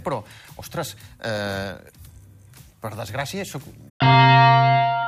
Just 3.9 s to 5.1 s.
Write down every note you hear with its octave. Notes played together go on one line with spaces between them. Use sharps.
C3 F5 A#5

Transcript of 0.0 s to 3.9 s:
però, ostres, eh, per desgràcia, sóc